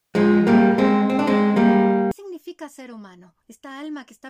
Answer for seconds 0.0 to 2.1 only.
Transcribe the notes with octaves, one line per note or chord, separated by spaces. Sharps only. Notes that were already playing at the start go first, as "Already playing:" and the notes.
F3 G#3
G3 A#3
G#3 C4
C4
D4
G#3 C4
G3 A#3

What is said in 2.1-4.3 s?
significa ser humano? Esta alma que está